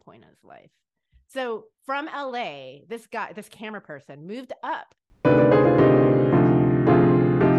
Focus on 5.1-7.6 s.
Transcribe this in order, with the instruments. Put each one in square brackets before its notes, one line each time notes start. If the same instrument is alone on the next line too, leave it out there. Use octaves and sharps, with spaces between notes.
[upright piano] D2 C3 D#3 B4 D5
B4 D5
G#4 C5
F4 G#4
D2 C3 D#3 D#4 G4
D2 C3 F3
D2 C3 F3 F4 G#4
C3 F3 D#4 G4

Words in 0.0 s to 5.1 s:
point in his life. So from LA, this guy, this camera person moved up